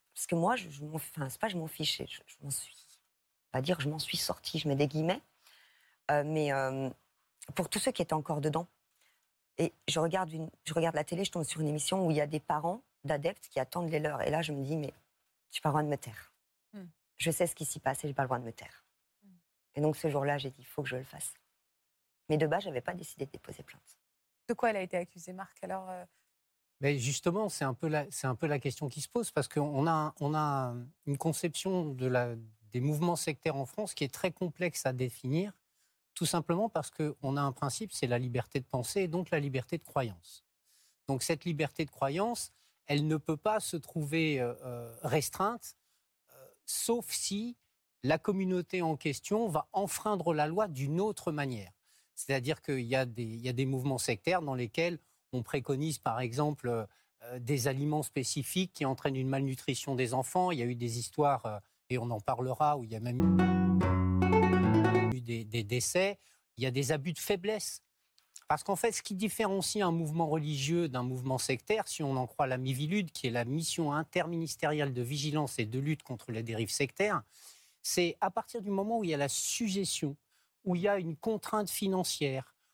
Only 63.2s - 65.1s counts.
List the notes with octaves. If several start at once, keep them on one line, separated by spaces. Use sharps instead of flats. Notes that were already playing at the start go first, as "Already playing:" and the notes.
Already playing: F#2 E3
F#4
F#2 F#3
F#4
A4
F#4
F#4
A2 E3
E4
F#4
F#4